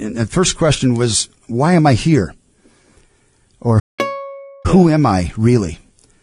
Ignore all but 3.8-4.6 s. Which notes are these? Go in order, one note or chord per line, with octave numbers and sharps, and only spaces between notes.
C#5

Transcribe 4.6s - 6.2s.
"Who am I really?"